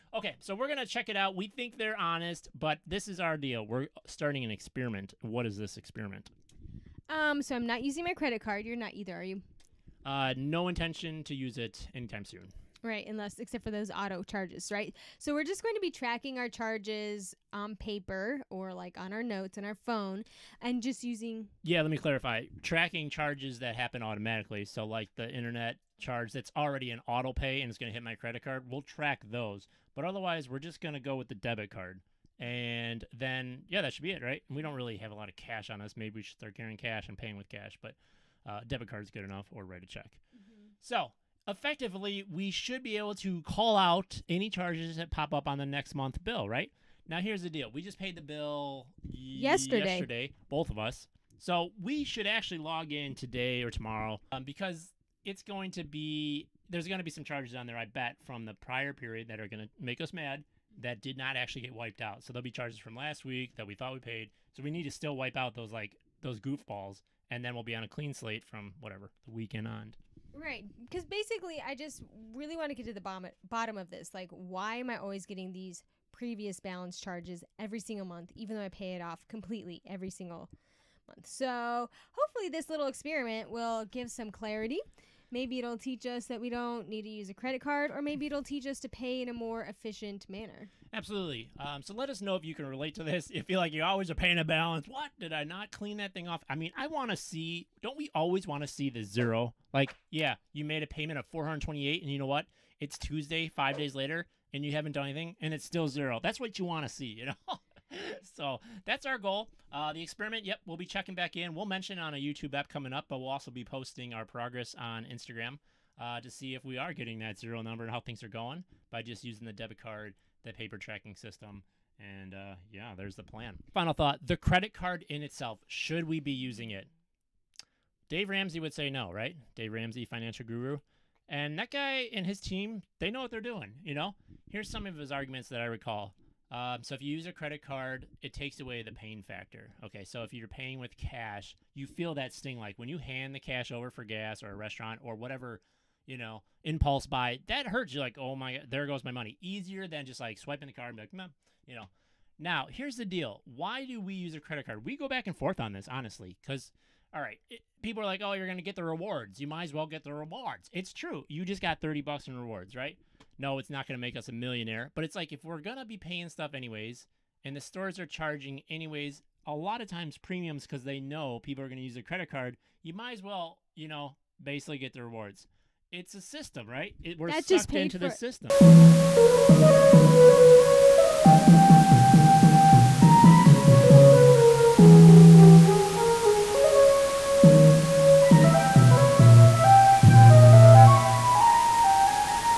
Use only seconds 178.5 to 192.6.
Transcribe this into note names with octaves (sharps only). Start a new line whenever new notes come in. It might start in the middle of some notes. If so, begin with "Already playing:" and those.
Already playing: C#5
E3
A#4
B4
C#5
D#3 D#5
D#5
C#5
D#3 B4
B4
C#5
B4
B4
C#5
C#5
E5
D#5
D#3 G5
E3
D#3
B2
D#3
D#3
B2
D#3 A#5
E3 B5
C#3 C#5
B2 C#5
B4
C#3 C#5
B4
B4
A#4
A#4
E3 G#4
G4
G4
G4
G#4
A#4
A#4
G#4
C#5
D#5
C#5
D#3
B5
D#3 A#5
E5
G5
B2 E5
B4
C#5
A#2 E5
E5
G5
G#2
A#2 G5
D#5
D#5
E5
G5
C#6
B5
G#5
A#5
G5
G#5
A#5
A#5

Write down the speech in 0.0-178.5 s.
Okay, so we're gonna check it out. We think they're honest, but this is our deal. We're starting an experiment. What is this experiment? Um, so I'm not using my credit card. You're not either, are you? Uh, no intention to use it anytime soon. Right, unless except for those auto charges, right? So we're just going to be tracking our charges on paper or like on our notes on our phone and just using Yeah, let me clarify. Tracking charges that happen automatically. So, like the internet charge that's already an auto pay and it's going to hit my credit card, we'll track those. But otherwise, we're just going to go with the debit card. And then, yeah, that should be it, right? We don't really have a lot of cash on us. Maybe we should start carrying cash and paying with cash, but uh, debit card is good enough or write a check. So, effectively, we should be able to call out any charges that pop up on the next month bill, right? Now, here's the deal. We just paid the bill Yesterday. yesterday, both of us. So we should actually log in today or tomorrow um, because it's going to be there's going to be some charges on there, I bet, from the prior period that are going to make us mad that did not actually get wiped out. So there'll be charges from last week that we thought we paid. So we need to still wipe out those like those goofballs and then we'll be on a clean slate from whatever the weekend on. Right. Because basically, I just really want to get to the bottom, bottom of this. Like, why am I always getting these previous balance charges every single month, even though I pay it off completely every single month? So, hopefully, this little experiment will give some clarity. Maybe it'll teach us that we don't need to use a credit card, or maybe it'll teach us to pay in a more efficient manner. Absolutely. Um, so let us know if you can relate to this. If you feel like you always are paying a balance. What did I not clean that thing off? I mean, I want to see. Don't we always want to see the zero? Like, yeah, you made a payment of 428, and you know what? It's Tuesday, five days later, and you haven't done anything, and it's still zero. That's what you want to see, you know. so that's our goal. Uh, the experiment, yep, we'll be checking back in. We'll mention on a YouTube app coming up, but we'll also be posting our progress on Instagram uh, to see if we are getting that zero number and how things are going by just using the debit card, the paper tracking system. And uh, yeah, there's the plan. Final thought the credit card in itself, should we be using it? Dave Ramsey would say no, right? Dave Ramsey, financial guru. And that guy and his team, they know what they're doing, you know? Here's some of his arguments that I recall. Um, so if you use a credit card, it takes away the pain factor. Okay, so if you're paying with cash, you feel that sting like when you hand the cash over for gas or a restaurant or whatever, you know, impulse buy, that hurts you like, oh my, there goes my money. Easier than just like swiping the card and be like, you know. Now, here's the deal. Why do we use a credit card? We go back and forth on this, honestly, because all right, it, people are like, oh, you're going to get the rewards. You might as well get the rewards. It's true. You just got 30 bucks in rewards, right? No, it's not going to make us a millionaire. But it's like if we're going to be paying stuff anyways, and the stores are charging anyways, a lot of times premiums because they know people are going to use a credit card, you might as well, you know, basically get the rewards. It's a system, right? It, we're that sucked just paid into for, the system.